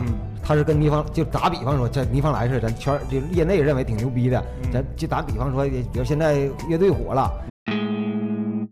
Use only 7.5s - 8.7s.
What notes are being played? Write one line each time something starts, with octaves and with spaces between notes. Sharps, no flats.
A2 G#3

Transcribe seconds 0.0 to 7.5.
嗯他是跟倪方就打比方说，这倪方来是咱圈就业内认为挺牛逼的，嗯咱就打比方说，比如现在乐队火了，